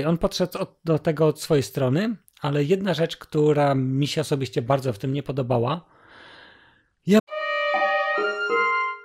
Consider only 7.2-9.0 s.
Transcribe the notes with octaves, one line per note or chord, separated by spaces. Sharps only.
D5 D#5
G5
G#4 F6
A#4 C6